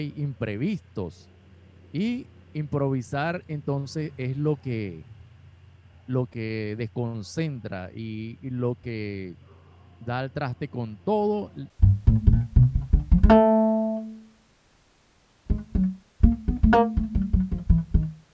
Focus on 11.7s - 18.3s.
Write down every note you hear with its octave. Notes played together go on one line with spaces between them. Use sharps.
G2
A2
A2
A#2
B2
C#3
D3
F3
G#3
A3
G#3
F#3
A#3
B3
A3
A#3
A3
G3
F#3
F3
E3
D#3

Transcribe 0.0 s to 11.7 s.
Imprevistos. Y improvisar entonces es lo que, lo que desconcentra y, lo que da el traste con todo